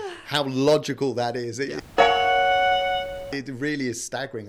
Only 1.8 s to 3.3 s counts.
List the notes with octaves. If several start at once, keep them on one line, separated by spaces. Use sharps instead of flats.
A#4 C#5 F5 F#5 G#5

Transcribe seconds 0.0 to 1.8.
how logical that is, it, Yeah.